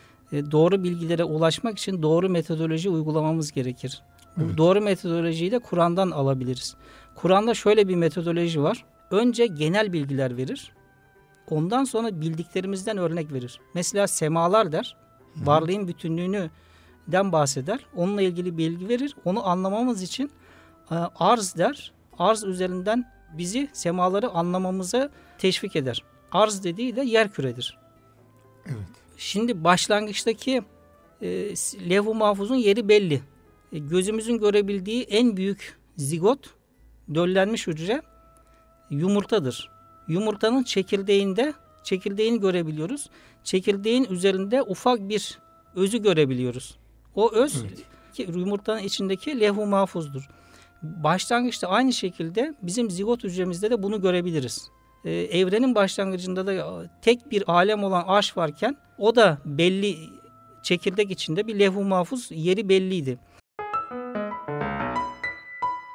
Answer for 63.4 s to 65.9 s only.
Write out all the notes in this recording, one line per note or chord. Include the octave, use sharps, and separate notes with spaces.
G#4
E6
B3
G#3
B5
D3
C#2
B1
B5
B6
B5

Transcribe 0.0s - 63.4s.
Ee, doğru bilgilere ulaşmak için doğru metodoloji uygulamamız gerekir. Bu Evet. doğru metodolojiyi de Kur'an'dan alabiliriz. Kur'an'da şöyle bir metodoloji var. Önce genel bilgiler verir. Ondan sonra bildiklerimizden örnek verir. Mesela semalar der. Varlığın bütünlüğünü den bahseder. Onunla ilgili bilgi verir. Onu anlamamız için e, arz der. Arz üzerinden bizi semaları anlamamıza teşvik eder. Arz dediği de yer küredir. Evet. Şimdi başlangıçtaki e, levh-u mahfuzun yeri belli. E, gözümüzün görebildiği en büyük zigot, döllenmiş hücre yumurtadır. Yumurtanın çekirdeğinde çekirdeğini görebiliyoruz. Çekirdeğin üzerinde ufak bir özü görebiliyoruz. O öz evet. yumurtanın içindeki levh-u mahfuzdur. Başlangıçta aynı şekilde bizim zigot hücremizde de bunu görebiliriz. Ee, evrenin başlangıcında da tek bir alem olan arş varken o da belli çekirdek içinde bir levh-u mahfuz yeri belliydi.